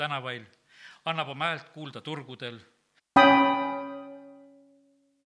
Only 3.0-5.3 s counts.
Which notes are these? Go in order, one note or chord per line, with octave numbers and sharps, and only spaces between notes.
C#4 G5 B5 D#6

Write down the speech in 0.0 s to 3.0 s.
tänavail, annab oma häält kuulda turgudel,